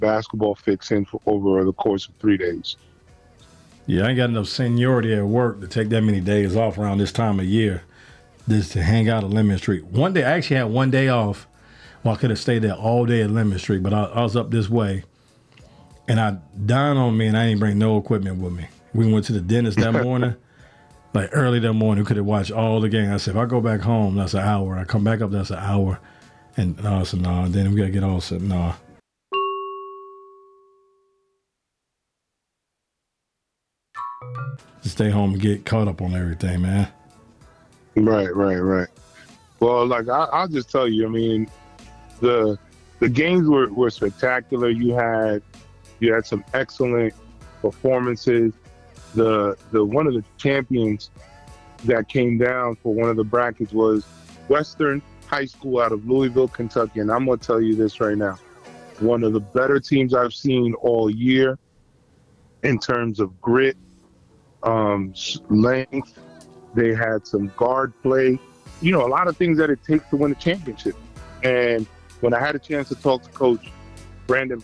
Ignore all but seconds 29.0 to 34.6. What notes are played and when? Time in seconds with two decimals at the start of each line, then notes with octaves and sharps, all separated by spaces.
29.32 G4 C#6 F7
33.95 B5 C#6 D6 E6 A6
34.22 B2
34.35 C#3 D6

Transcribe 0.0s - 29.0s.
basketball fix in for over the course of three days. Yeah, I ain't got enough seniority at work to take that many days off around this time of year just to hang out at Lemon Street. One day, I actually had one day off. Well, I could have stayed there all day at Lemon Street, but I, I was up this way, and I dined on me, and I didn't bring no equipment with me. We went to the dentist that morning, like early that morning. We could have watched all the game. I said, if I go back home, that's an hour. I come back up, that's an hour. And I said, no, nah. then we got to get all set. No, nah.